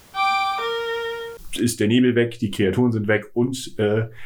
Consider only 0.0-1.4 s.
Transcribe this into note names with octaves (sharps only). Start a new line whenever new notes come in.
G5 D6
A#4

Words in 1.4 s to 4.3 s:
ist der Nebel weg, die Kreaturen sind weg und äh,